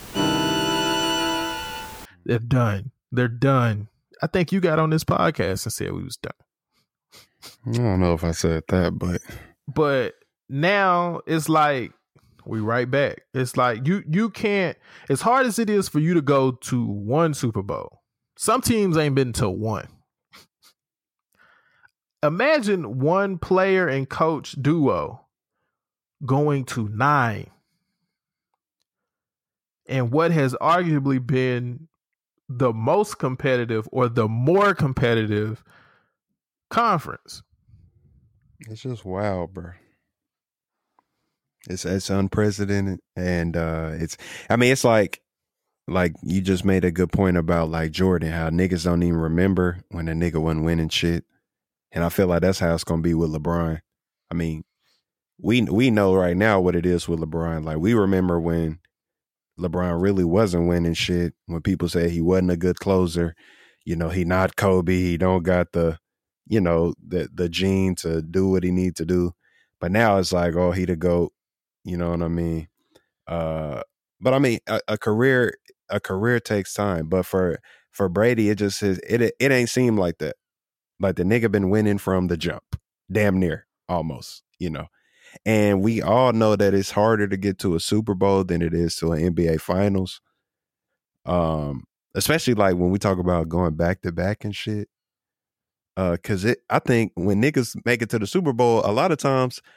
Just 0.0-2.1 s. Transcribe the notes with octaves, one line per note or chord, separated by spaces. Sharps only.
G2 C3 D#3 E4 B4 A5 F6 F#6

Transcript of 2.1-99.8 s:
They're done. They're done. I think you got on this podcast and said we was done. I don't know if I said that, but but now it's like we right back. It's like you you can't as hard as it is for you to go to one Super Bowl. Some teams ain't been to one. Imagine one player and coach duo going to nine. And what has arguably been the most competitive or the more competitive conference. it's just wild, bro. It's it's unprecedented, and uh it's. I mean, it's like like you just made a good point about like Jordan, how niggas don't even remember when a nigga wasn't winning shit, and I feel like that's how it's gonna be with LeBron. I mean, we we know right now what it is with LeBron. Like we remember when LeBron really wasn't winning shit. When people say he wasn't a good closer, you know, he not Kobe. He don't got the, you know, the the gene to do what he need to do. But now it's like, oh, he the goat. You know what I mean? Uh, but I mean, a, a career a career takes time. But for for Brady, it just is it it ain't seem like that. Like the nigga been winning from the jump, damn near almost. You know. And we all know that it's harder to get to a Super Bowl than it is to an NBA Finals. Um, especially like when we talk about going back to back and shit. Uh, cause it, I think when niggas make it to the Super Bowl, a lot of times